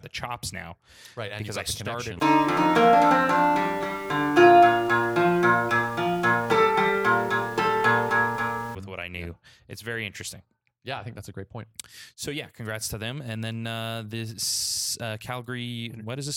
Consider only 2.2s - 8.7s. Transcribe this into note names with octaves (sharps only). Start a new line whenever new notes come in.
D3 D#4
F2
D#4
F2 A#3
D4
F2
C4
F2 D4
G3
G3
D3
A#2 F4
A#2
A#2
F3
A#2
A#2
F3
A#2
G3 A4
G3
A#2
A#2
G3 A4
A#2
A#2
A#2